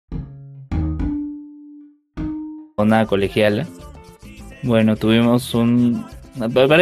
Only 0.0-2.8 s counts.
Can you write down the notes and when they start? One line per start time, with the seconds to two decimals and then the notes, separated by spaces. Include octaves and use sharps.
0.12 C#3
0.71 D#2
0.99 D4
2.17 D#4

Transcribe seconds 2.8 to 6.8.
una colegiala. Bueno, tuvimos un... Para